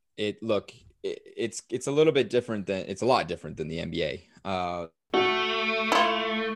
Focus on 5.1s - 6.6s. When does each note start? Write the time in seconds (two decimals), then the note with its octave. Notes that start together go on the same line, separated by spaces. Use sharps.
5.14 A3 F#4
5.92 E4 F4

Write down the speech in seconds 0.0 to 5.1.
it look it, it's it's a little bit different than it's a lot different than the NBA. Uh,